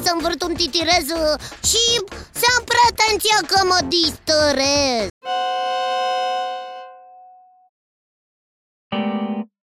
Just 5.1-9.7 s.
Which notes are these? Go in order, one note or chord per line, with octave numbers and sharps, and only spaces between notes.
C5 F#5
G#3 A3 B3 G4 A#4 D5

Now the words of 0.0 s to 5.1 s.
să învârt un titirez și să am pretenția că mă distrez